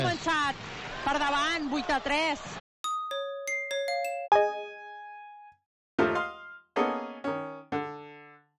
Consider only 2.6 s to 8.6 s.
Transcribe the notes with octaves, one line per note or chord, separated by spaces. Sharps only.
D#6
C#5
C7
C#5
F5
E7
G#4 D#5 G#5
D#2 F3 A3 D#4 F4 F6
D#5 F5 C6
A#3 B3 C#4 D#4 G#4 A4
D#3 C#4
D3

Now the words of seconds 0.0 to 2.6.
començat per davant, 8 a 3.